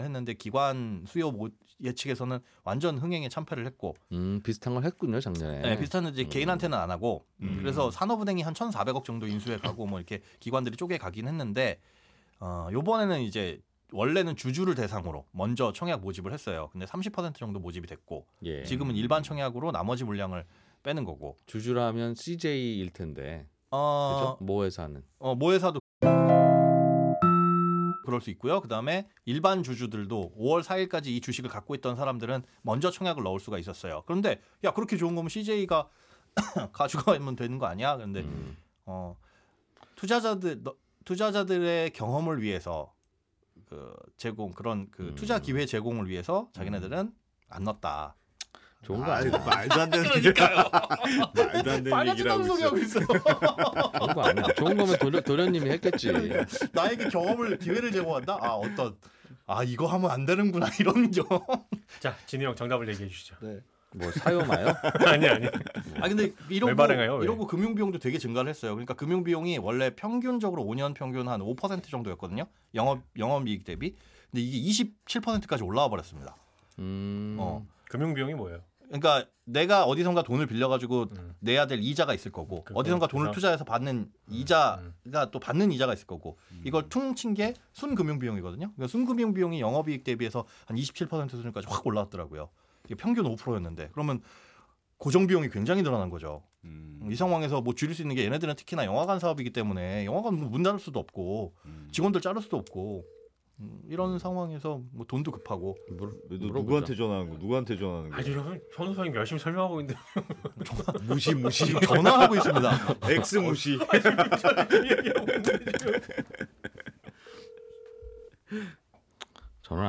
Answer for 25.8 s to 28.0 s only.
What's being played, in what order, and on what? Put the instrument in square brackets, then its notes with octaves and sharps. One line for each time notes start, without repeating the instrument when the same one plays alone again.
[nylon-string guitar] C3 E3 E5 [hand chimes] C5
[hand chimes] D#5 F5
[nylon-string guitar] F3 [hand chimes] E6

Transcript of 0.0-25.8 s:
했는데 기관 수요 모- 예측에서는 완전 흥행에 참패를 했고 음, 비슷한 걸 했군요 작년에. 네, 비슷한데 이제 개인한테는 안 하고 음. 그래서 산업은행이 한 1,400억 정도 인수해 가고 뭐 이렇게 기관들이 쪼개 가긴 했는데 어 요번에는 이제 원래는 주주를 대상으로 먼저 청약 모집을 했어요. 근데 30% 정도 모집이 됐고 예. 지금은 일반 청약으로 나머지 물량을 빼는 거고. 주주라면 CJ일 텐데. 어, 그죠? 모 회사는. 어, 모 회사도